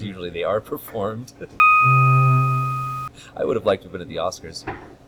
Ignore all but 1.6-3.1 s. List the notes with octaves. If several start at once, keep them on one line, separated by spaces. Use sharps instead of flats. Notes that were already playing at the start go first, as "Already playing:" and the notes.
Already playing: D#6 D#7
C3